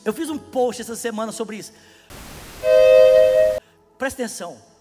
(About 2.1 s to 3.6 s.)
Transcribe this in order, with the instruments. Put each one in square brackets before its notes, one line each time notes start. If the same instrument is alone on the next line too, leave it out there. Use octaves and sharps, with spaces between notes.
[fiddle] C5 [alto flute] D#5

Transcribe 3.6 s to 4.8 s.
Presta atenção.